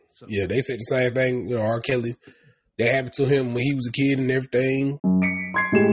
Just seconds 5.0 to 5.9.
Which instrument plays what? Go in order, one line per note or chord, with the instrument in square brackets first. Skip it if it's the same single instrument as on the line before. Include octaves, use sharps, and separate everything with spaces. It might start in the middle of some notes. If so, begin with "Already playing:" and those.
[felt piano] F#2
B6 C#7 D7
C6 G#6 C7
A2 G#3 G4 E7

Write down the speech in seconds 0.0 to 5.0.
So, Yeah, they said the same thing. You know, R. Kelly, that happened to him when he was a kid and everything.